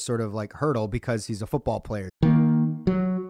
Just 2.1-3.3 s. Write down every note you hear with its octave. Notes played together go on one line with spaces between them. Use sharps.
D#3 A#3
F#3